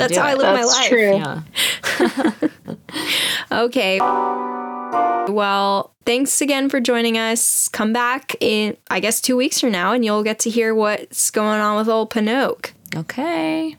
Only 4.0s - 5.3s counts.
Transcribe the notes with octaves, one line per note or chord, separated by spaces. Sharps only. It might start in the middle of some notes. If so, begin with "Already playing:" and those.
Already playing: F#3 B3 D4 G4
D4 F4 A#4